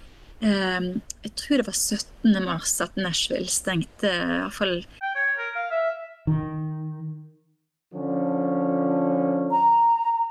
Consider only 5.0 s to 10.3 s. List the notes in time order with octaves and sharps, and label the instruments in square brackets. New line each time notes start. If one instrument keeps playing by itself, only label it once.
[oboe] G5
C#5
A#4
F5
E5
[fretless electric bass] D#3
[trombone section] D3 F3 C#4
[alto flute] A#5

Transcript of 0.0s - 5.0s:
eh, Jeg tror det var 17. mars at Nashville stengte i hvert fall